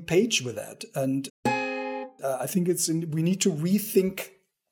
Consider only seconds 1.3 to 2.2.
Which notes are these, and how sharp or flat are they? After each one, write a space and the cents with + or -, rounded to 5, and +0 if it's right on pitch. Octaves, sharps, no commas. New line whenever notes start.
C4 +0 G#4 +0 G#5 +25